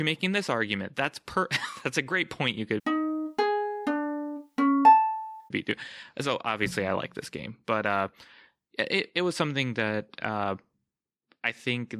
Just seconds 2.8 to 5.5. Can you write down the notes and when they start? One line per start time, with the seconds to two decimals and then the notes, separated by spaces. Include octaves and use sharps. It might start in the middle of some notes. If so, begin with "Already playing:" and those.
2.86 D#4
3.38 G#4
3.87 D4
4.58 C#4
4.85 A5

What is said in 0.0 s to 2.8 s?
you making this argument?" That's per. that's a great point you could